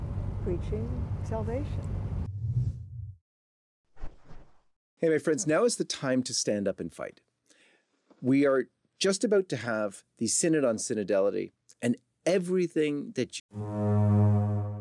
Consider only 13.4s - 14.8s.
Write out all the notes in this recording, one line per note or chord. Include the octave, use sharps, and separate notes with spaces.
G#2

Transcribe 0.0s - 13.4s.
preaching salvation. Hey, my friends, now is the time to stand up and fight. We are just about to have the Synod on Synodality, and everything that